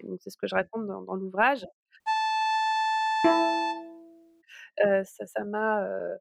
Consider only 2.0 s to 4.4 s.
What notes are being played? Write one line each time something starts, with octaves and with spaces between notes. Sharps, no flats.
A5
E4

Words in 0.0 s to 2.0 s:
ouais. C'est ce que je raconte dans dans l'ouvrage.